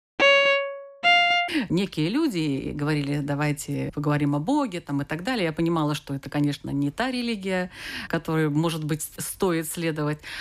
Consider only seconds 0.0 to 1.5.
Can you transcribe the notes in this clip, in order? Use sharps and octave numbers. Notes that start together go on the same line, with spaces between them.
C#5
F5